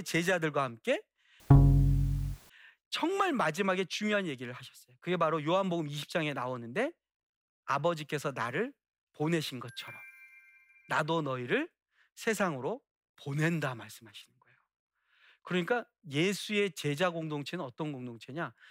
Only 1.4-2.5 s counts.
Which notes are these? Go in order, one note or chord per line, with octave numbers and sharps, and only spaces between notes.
G1 C#3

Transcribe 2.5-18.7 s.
정말 마지막에 중요한 얘기를 하셨어요. 그게 바로 요한복음 20장에 나오는데 아버지께서 나를 보내신 것처럼 나도 너희를 세상으로 보낸다 말씀하시는 거예요. 그러니까 예수의 제자 공동체는 어떤 공동체냐?